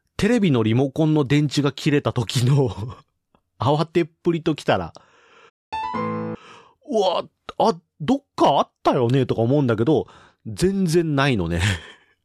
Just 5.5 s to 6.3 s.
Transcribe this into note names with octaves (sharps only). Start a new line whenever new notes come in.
A5
B5
A2 E3 C6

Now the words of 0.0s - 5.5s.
テレビのリモコンの電池が切れた時の慌てっぷりと来たら、